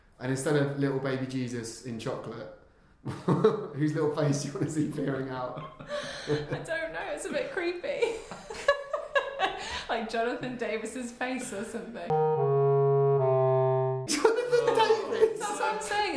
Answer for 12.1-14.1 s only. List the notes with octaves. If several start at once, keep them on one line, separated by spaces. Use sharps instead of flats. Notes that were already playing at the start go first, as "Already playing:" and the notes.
Already playing: D#3
C#3
C3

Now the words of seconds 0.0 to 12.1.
and instead of little baby Jesus in chocolate, whose little face do you want to see peering out? I don't know. It's a bit creepy. like Jonathan Davis's face or something.